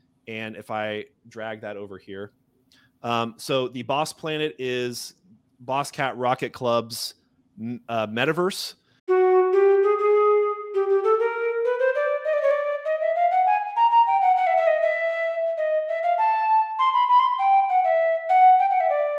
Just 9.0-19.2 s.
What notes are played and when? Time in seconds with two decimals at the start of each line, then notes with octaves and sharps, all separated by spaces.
9.08 F#4
9.53 G4
9.83 G#4
9.99 G#4
10.74 G4
10.89 G4
11.04 A4
11.19 A#4
11.65 B4
11.79 C5
11.95 D5
12.25 D#5
12.33 D5
12.42 C#5
12.51 D5
12.85 D#5
13.01 E5
13.16 F5
13.31 F#5
13.46 G#5
13.76 A#5
13.91 A#5
14.07 G5
14.22 F#5
14.37 F#5
14.47 E5
14.57 E5
14.67 D#5
14.82 E5
15.57 D#5
15.88 E5
16.03 F5
16.18 A5
16.79 C6
16.93 B5
17.09 B5
17.19 C6
17.39 G5
17.69 F#5
17.84 E5
18.29 F#5
18.59 G5
18.70 F#5
18.80 E5
18.90 D5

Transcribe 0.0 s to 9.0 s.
And if I drag that over here, um, so the Boss Planet is Boss Cat Rocket Club's uh, metaverse.